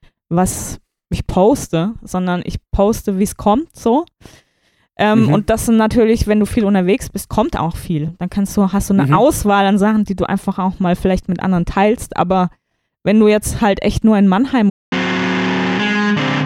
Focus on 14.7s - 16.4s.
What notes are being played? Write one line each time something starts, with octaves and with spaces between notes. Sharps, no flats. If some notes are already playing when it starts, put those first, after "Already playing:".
F#3 C4
G#3
D3 C4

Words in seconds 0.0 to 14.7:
was ich poste, sondern ich poste, wie es kommt, so. Ähm, mhm. Und das sind natürlich, wenn du viel unterwegs bist, kommt auch viel. Dann kannst du, hast du eine mhm. Auswahl an Sachen, die du einfach auch mal vielleicht mit anderen teilst. Aber wenn du jetzt halt echt nur in Mannheim